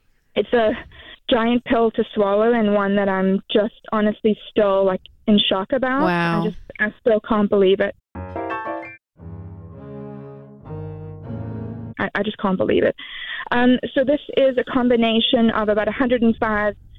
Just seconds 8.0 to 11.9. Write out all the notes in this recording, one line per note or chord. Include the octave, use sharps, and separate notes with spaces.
F#2
E4 G4 A#4 C5 F5
A5 C#6 E6 G6 A6 E7
E4 C5 D5 F5 A5 C#6
C7 D7
E2 G2
C#3 G#3
G1 D#3
F1 E2 A2 C#3 A#3